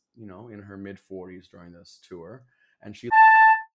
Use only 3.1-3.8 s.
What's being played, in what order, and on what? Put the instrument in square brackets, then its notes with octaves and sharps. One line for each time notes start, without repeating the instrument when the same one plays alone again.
[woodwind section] A5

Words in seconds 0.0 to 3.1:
you know in her mid 40s during this tour and she